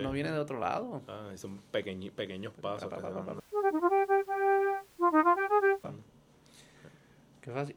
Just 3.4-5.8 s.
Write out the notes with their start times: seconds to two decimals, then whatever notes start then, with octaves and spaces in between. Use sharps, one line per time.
3.51 G#4
3.61 G4
3.71 D#4
3.80 F4
3.88 G4
4.07 G4
4.26 G4
4.99 F4
5.11 D#4
5.23 F4
5.36 G4
5.49 G#4
5.61 G4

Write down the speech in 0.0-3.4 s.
no viene de otro lado. Ah, son pequeñi- pequeños pasos Pa, que pa, se pa, van pa, pa.